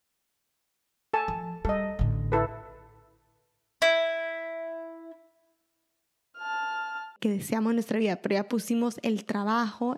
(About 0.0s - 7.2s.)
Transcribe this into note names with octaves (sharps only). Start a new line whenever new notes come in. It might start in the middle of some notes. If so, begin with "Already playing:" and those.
A4 G#5 A5
F3
G3 A4 D#5
A1 D3
E4 A4 B4
E4
A5 F6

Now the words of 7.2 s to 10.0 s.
que deseamos en nuestra vida, pero ya pusimos el trabajo